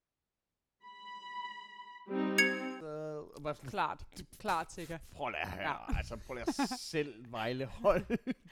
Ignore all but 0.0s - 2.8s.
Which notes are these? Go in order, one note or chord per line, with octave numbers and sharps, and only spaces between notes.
B5
G3 C4 D#4
C4 G#6 C#7 F7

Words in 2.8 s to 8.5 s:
Uh, bare sådan, Klart. Klart sikker. prøv lige her, Ja. ja. altså prøv lige at selv Vejle hold.